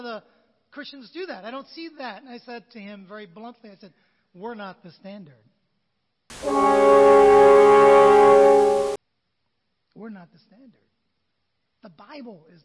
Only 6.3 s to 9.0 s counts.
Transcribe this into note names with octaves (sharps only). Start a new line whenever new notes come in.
G#3 C#4 G4 G#4 C#5